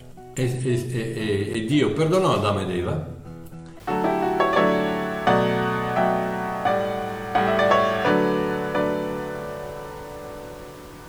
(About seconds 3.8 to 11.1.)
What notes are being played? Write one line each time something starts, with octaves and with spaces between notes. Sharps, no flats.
D3 F#3 A3 F#4 A4
E4 G4
F#4
C#5 E5
D5
D3 F#3 A3 C#5 E5
B2 F#3 A3 D5 F#5
B2 F#3 A3 E5 G5
A2 G3 D5 F#5
A2 G3 F#5
E5
D5
C#5 E5
D3 F#3 A3 B4 D5
D3 F#3 A3 B4 D5